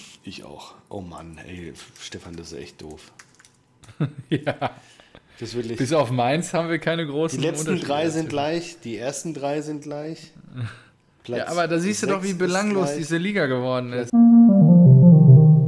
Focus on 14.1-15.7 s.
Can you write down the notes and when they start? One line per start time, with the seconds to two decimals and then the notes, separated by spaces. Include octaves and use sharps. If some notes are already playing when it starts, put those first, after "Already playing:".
14.13 A#3
14.31 A#3
14.49 G3
14.61 D#3
14.68 F3
14.86 C3
15.03 F3
15.12 D#3
15.28 C3
15.37 D#3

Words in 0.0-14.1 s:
Ich auch. Oh Mann, ey, Stefan, das ist echt doof. ja. Das ist wirklich. Bis auf Mainz haben wir keine die großen letzten Unterschiede drei sind gleich, die ersten drei sind gleich. Platz Ja, aber da siehst du doch, wie ist belanglos gleich, diese Liga geworden Platz